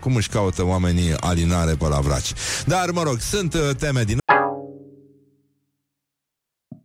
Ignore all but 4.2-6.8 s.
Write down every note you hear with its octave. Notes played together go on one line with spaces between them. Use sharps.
G2 C#3 G3 G#4 G#5